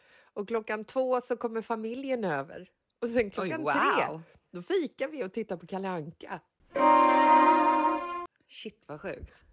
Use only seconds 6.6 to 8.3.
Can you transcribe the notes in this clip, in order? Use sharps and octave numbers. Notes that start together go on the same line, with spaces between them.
C4 D#4 F4 C#5 D5